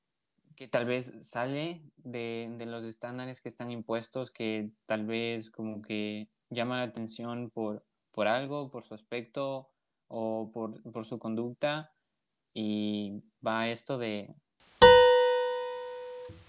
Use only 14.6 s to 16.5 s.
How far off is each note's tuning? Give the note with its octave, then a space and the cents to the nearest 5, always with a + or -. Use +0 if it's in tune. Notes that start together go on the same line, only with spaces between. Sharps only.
B4 +10 A#5 +0